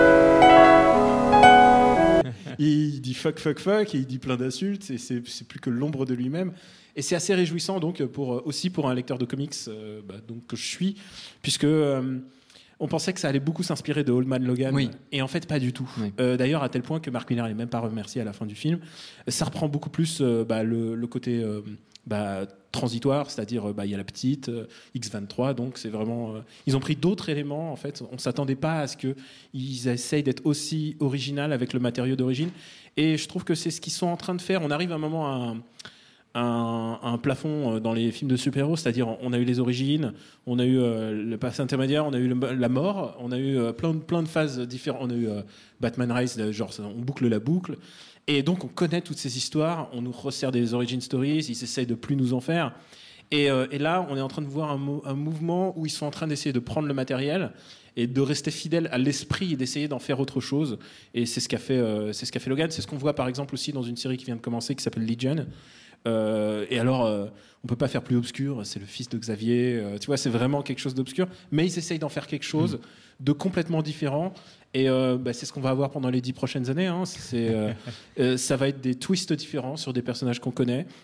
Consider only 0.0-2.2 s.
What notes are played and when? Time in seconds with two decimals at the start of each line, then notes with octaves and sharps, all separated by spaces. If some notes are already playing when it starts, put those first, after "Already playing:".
Already playing: C#3 F#3 E4 B4
0.42 F#5
0.49 E5
0.57 C#5
0.64 E5
0.93 C#3 G#3 B3
1.32 G#5
1.43 F#5
1.94 E2 B2 F#3 E4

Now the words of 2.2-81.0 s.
il dit fuck fuck fuck et il dit plein d'insultes et c'est c'est plus que l'ombre de lui-même et c'est assez réjouissant donc pour aussi pour un lecteur de comics euh, bah, donc que je suis puisque euh, on pensait que ça allait beaucoup s'inspirer de Old Man Logan Oui. et en fait pas du tout Oui. euh, D'ailleurs, à tel point que Mark Miller n'est même pas remercié à la fin du film. Ça reprend beaucoup plus bah, le, le côté bah, transitoire, c'est-à-dire euh, bah, il y a la petite euh, X23, donc c'est vraiment. euh, ils ont pris d'autres éléments. En fait, on s'attendait pas à ce que ils essayent d'être aussi original avec le matériau d'origine. Et je trouve que c'est ce qu'ils sont en train de faire. On arrive à un moment à un, plafond dans les films de super-héros, c'est-à-dire on a eu les origines, on a eu le passé intermédiaire, on a eu la mort, on a eu plein de plein de phases différentes, on a eu Batman Rise, genre on boucle la boucle, et donc on connaît toutes ces histoires, on nous resserre des origin stories, ils essayent de plus nous en faire. Et, euh, là, on est en train de voir un, un mouvement où ils sont en train d'essayer de prendre le matériel et de rester fidèles à l'esprit et d'essayer d'en faire autre chose. Et c'est ce qu'a fait, euh, c'est ce qu'a fait Logan. C'est ce qu'on voit par exemple aussi dans une série qui vient de commencer qui s'appelle Legion. Euh, et alors, euh, on peut pas faire plus obscur. C'est le fils de Xavier. euh, tu vois, c'est vraiment quelque chose d'obscur. Mais ils essayent d'en faire quelque chose de complètement différent. Et bah, c'est ce qu'on va avoir pendant les dix prochaines années. Hein. Ça va être des twists différents sur des personnages qu'on connaît.